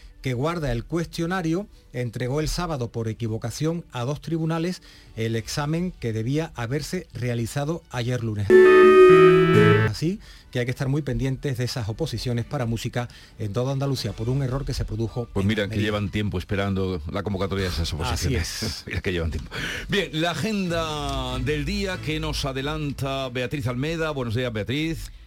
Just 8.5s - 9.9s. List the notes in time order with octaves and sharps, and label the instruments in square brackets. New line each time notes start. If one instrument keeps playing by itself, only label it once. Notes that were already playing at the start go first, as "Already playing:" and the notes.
Already playing: [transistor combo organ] A3 [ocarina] F#4
[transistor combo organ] D#4
E3
[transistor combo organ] A2 [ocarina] G#4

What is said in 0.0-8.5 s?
que guarda el cuestionario entregó el sábado por equivocación a dos tribunales el examen que debía haberse realizado ayer lunes.